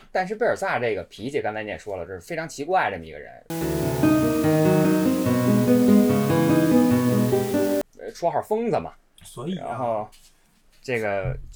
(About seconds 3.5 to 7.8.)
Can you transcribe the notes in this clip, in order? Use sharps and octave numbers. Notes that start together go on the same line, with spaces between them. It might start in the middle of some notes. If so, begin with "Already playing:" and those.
Already playing: E3
D2
C3
D#4
A#3
D#3
F#3
D#4
C4
B2
G#3
B3
G#3
C#3
E3
D#4
B3
B2
G#3
G4
D4